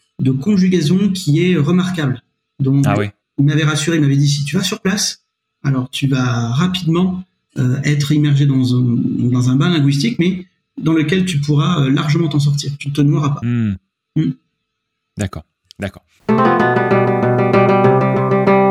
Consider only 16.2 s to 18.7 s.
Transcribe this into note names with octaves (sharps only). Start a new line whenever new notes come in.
C3 A3
C4
F3 B3
B2 B3
G3 B3
B2 G3
G3
B2
G3
B2 G3
G3
C3
G3
C3
G3
C3 G3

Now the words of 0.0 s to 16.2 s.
de conjugaison qui est remarquable. Donc ah oui. il m'avait rassuré, il m'avait dit si tu vas sur place, alors tu vas rapidement euh, être immergé dans un, dans un bain linguistique, mais dans lequel tu pourras largement t'en sortir. Tu ne te noieras pas. Hmm. Hmm. D'accord. D'accord.